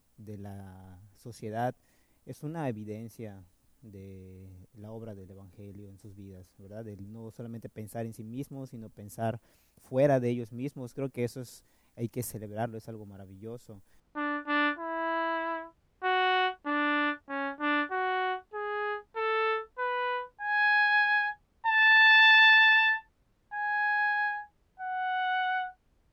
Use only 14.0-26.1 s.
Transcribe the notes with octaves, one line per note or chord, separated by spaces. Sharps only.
D4
D4
E4
F#4
D4
C#4
D4
F#4
G#4
A4
B4
G#5
A5
G#5
F#5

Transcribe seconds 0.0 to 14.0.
de la sociedad, es una evidencia de la obra del Evangelio en sus vidas, ¿verdad? De no solamente pensar en sí mismos, sino pensar fuera de ellos mismos. Creo que eso es, hay que celebrarlo, es algo maravilloso.